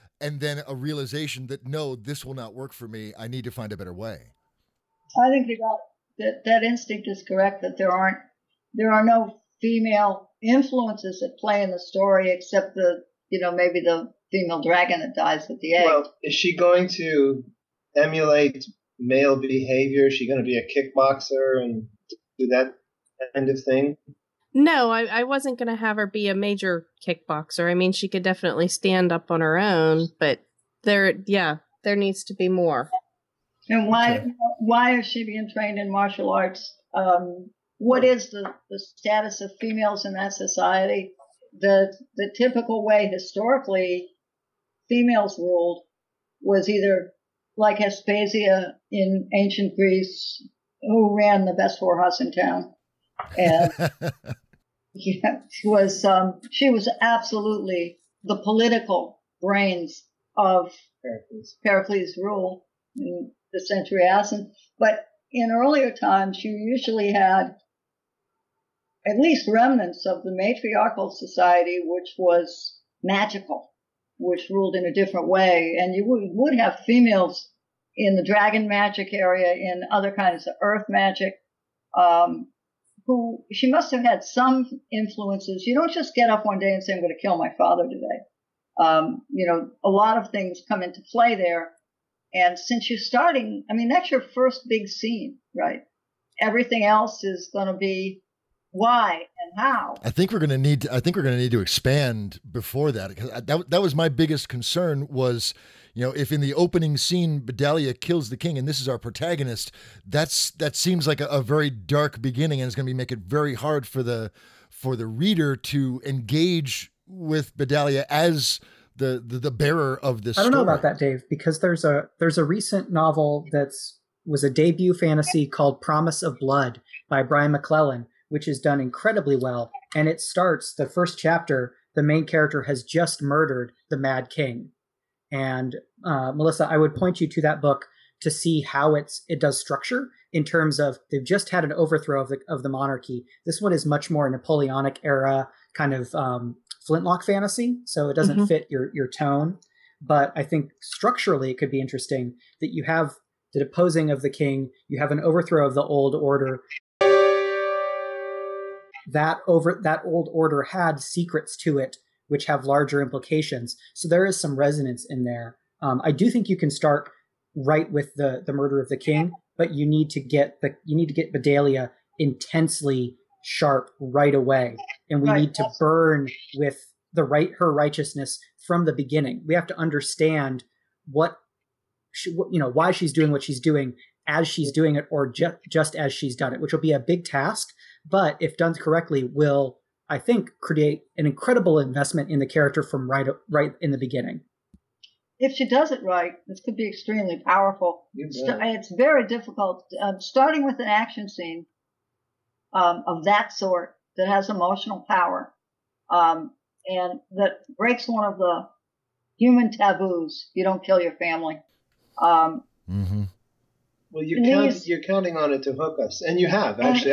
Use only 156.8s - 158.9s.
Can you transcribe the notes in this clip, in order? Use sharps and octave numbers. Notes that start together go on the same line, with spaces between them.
G4 C#5 D5